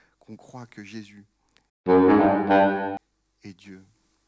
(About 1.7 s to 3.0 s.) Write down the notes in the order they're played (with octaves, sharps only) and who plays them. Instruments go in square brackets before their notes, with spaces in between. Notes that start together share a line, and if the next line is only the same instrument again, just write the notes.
[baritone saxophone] F#2
G#2
G2
G2